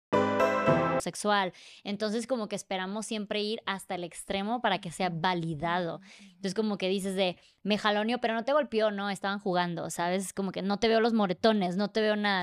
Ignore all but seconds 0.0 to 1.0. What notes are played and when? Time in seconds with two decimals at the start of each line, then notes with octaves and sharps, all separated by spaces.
0.13 G#2 G#3 C4 B4 D5
0.40 C5 E5
0.66 F2 C3 E3 B3 C5 E5